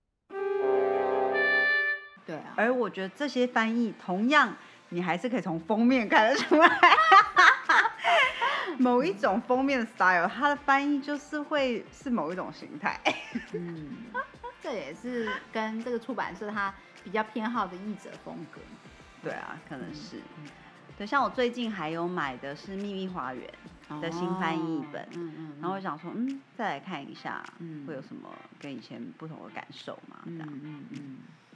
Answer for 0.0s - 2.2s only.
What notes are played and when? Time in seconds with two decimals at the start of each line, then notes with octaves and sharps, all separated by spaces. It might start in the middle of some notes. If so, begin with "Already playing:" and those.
0.31 G4 G#4
0.61 G2 C3
1.34 D5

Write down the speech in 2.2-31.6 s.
对啊，而我觉得这些翻译同样，你还是可以从封面看得出来，某一种封面的 style，它的翻译就是会是某一种形态。嗯，这也是跟这个出版社它比较偏好的译者风格。对啊，可能是。对，像我最近还有买的是《秘密花园》。的新翻译本，嗯嗯，然后我想说，嗯，再来看一下，嗯，会有什么跟以前不同的感受嘛？这样，嗯嗯。